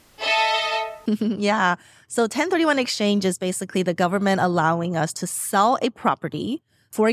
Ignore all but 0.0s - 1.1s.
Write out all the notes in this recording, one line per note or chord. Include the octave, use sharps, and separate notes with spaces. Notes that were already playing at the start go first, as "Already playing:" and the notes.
A4 D#5 E5